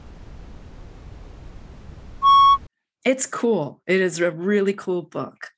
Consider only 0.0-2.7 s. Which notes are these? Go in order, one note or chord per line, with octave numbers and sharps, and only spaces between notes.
C#6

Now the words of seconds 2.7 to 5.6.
it's cool. It is a really cool book.